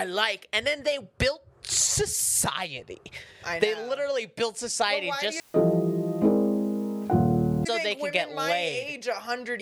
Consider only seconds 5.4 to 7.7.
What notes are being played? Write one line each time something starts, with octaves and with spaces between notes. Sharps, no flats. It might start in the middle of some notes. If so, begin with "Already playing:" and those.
E3 F3 G3 G4 A4 D#5
G#3 C4 E4 G#4 A#4 D5
D#1 A#2 F4 F#5